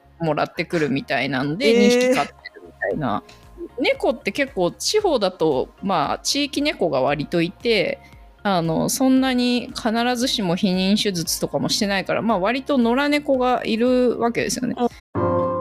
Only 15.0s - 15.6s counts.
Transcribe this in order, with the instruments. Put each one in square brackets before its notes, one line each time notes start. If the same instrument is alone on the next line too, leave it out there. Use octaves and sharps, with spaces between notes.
[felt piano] G2 F3 C4 [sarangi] C5